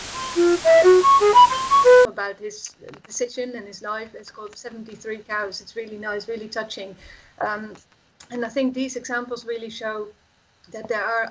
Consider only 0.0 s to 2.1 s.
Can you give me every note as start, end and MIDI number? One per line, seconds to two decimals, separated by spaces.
0.15 0.30 84
0.36 0.55 65
0.64 0.80 76
0.84 1.02 66
1.02 1.17 85
1.20 1.33 68
1.34 1.44 83
1.50 1.65 84
1.70 1.80 85
1.84 2.02 71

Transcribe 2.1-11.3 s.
about his decision and his life. It's called 73 Cows. It's really nice, really touching. Um, and I think these examples really show that there are